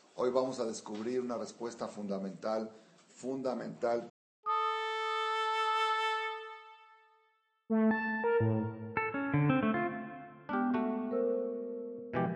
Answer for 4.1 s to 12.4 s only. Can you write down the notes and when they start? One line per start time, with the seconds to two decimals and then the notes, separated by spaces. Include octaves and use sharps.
4.46 A4 D#6
7.70 A3
7.91 A5
8.24 A#4
8.40 A2
8.97 A4
9.14 C#4
9.34 D3
9.50 C4
9.63 A3
9.74 F4
10.49 G#3 B3 D4 G4 F6
10.74 A3 F#4
11.11 A#4 C5 E6
12.13 B2 E3 F3 G#3 G4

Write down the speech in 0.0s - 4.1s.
Hoy vamos a descubrir una respuesta fundamental, fundamental.